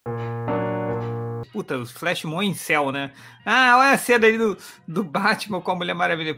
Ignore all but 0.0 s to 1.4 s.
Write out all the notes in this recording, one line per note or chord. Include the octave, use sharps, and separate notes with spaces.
A#2
F#3 A#3 D4
A#2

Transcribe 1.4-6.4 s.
Puta, o Flash mó em céu, né? Ah, olha a cena ali do, do Batman com a Mulher Maravilha.